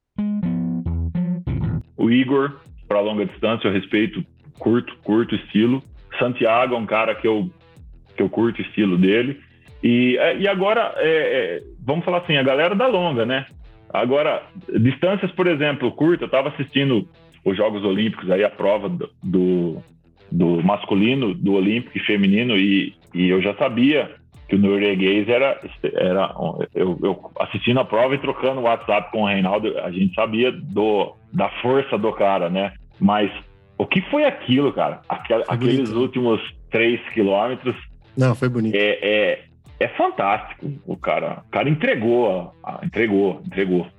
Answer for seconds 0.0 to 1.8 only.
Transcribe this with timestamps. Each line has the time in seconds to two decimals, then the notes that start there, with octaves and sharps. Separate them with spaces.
0.18 G#3
0.43 F3 B3
0.86 E2
1.15 F3 F#3
1.47 C2 F2 A2 C#3
1.60 D1 G#1 E2 B2